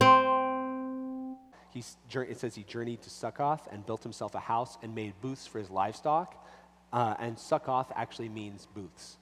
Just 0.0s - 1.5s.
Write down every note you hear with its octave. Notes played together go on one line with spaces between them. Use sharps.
C4